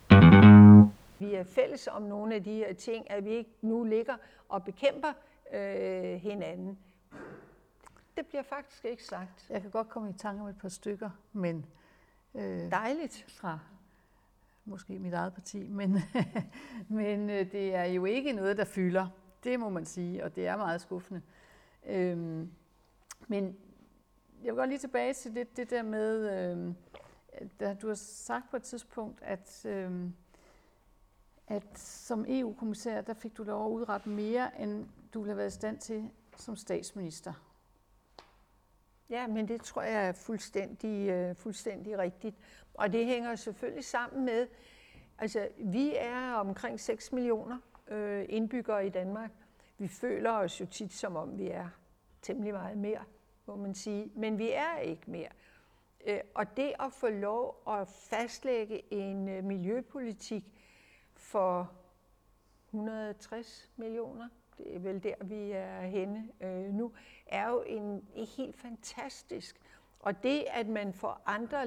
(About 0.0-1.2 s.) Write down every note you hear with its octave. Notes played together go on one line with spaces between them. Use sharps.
G2
E2
G2
G#2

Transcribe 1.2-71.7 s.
vi er fælles om nogle af de her ting, at vi ikke nu ligger og bekæmper øh, hinanden. Det bliver faktisk ikke sagt. Jeg kan godt komme i tanke om et par stykker, men... Øh, Dejligt. Fra måske mit eget parti, men, men øh, det er jo ikke noget, der fylder. Det må man sige, og det er meget skuffende. Øhm, Men jeg vil godt lige tilbage til det, det der med, øhm, øh, da du har sagt på et tidspunkt, at, øh, at som EU-kommissær, der fik du lov at udrette mere, end du ville have været i stand til som statsminister. Ja, men det tror jeg er fuldstændig, øh, fuldstændig rigtigt. Og det hænger selvfølgelig sammen med, altså vi er omkring 6 millioner øh, indbyggere i Danmark. Vi føler os jo tit som om, vi er temmelig meget mere, må man sige. Men vi er ikke mere. Øh, og det at få lov at fastlægge en øh, miljøpolitik for 160 millioner, det er vel der, vi er henne øh, nu, er jo en, en helt fantastisk. Og det, at man får andre